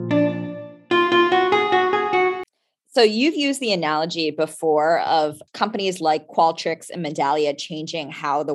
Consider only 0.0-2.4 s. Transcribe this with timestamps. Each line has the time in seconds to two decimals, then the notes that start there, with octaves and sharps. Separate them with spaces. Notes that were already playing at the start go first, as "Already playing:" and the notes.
Already playing: A#2 F3
0.11 D4
0.91 F4
1.12 F4
1.32 F#4
1.52 G#4
1.72 F#4
1.93 G#4
2.13 F#4